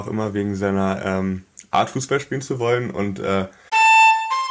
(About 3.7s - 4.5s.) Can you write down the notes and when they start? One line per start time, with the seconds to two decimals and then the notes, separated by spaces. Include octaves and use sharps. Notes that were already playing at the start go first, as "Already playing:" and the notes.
3.72 A5
4.31 C6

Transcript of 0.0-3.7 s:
auch immer wegen seiner ähm, Art, Fußball spielen zu wollen. Und äh,